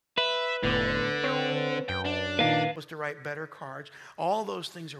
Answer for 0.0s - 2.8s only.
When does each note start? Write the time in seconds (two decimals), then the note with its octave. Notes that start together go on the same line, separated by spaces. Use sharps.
0.18 B4 E5
0.63 F1 A2 D3 B3 D6
1.24 C4 C#5
1.89 F#2 G5
2.06 D4
2.39 A#2 D#3 A#3 B4 F5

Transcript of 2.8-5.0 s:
us to write better cards. All those things are